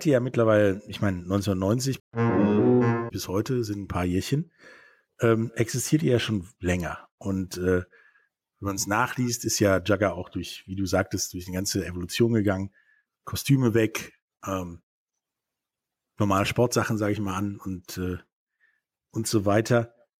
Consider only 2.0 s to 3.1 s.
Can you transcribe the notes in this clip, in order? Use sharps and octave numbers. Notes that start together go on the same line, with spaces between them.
A#2
F#2
G#2
B2
A#2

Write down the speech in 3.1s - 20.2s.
bis heute sind ein paar Jährchen, ähm, existiert ihr ja schon länger. Und äh, wenn man es nachliest, ist ja Jagger auch durch, wie du sagtest, durch eine ganze Evolution gegangen. Kostüme weg, ähm, normale Sportsachen, sage ich mal an und äh, und so weiter.